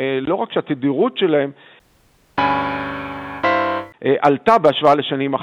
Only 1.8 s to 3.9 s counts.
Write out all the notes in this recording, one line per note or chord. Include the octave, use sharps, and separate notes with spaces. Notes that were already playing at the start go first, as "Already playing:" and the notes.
D2 G2 C#4 G#5 B5
G2 E4 C5 F5 B6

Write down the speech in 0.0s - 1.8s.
לא רק שהתדירות שלהם